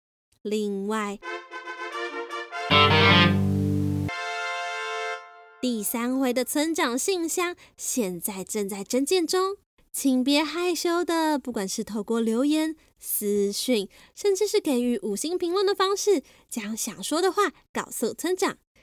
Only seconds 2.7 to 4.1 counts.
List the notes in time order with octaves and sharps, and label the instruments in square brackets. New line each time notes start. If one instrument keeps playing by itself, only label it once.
[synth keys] G2 [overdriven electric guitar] D3
[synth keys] G2 [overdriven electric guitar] D#3
[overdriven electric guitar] G3
[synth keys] D3 [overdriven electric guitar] F3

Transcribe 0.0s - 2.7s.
另外，